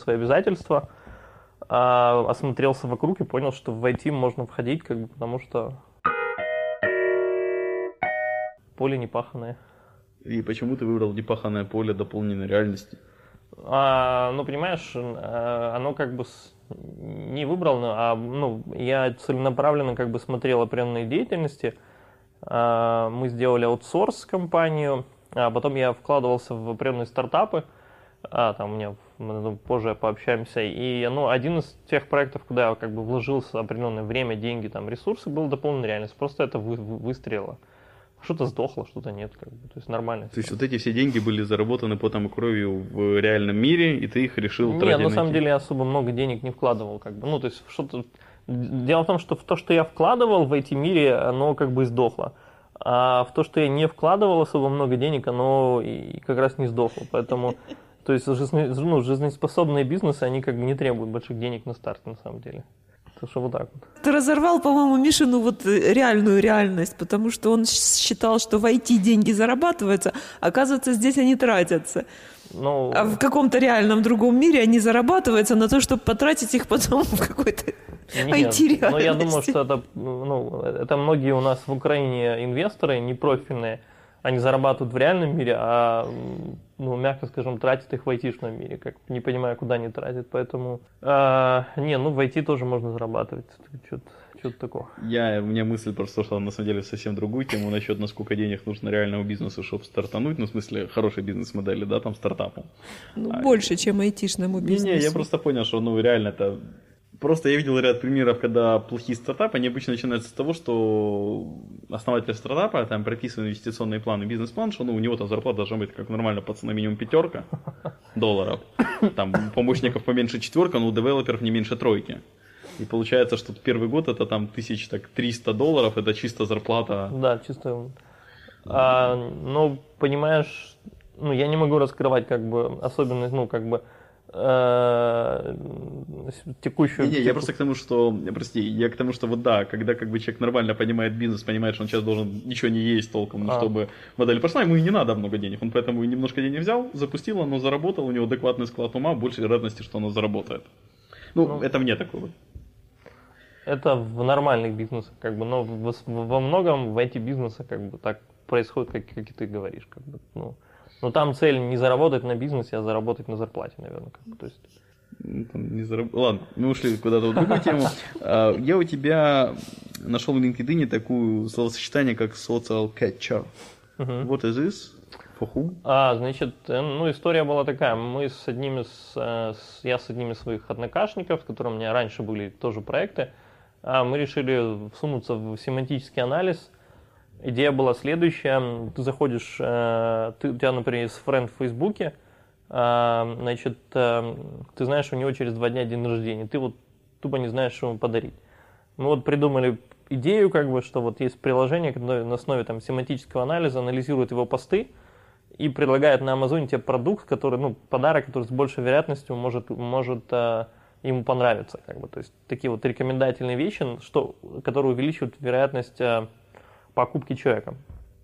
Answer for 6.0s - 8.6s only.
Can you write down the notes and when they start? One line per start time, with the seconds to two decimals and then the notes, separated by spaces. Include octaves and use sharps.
6.06 G#4 A#4 B4 D#6
6.38 B4 D#5 F5
6.83 E4 F#4 A#4 D5 D#5
8.03 D#5 F#5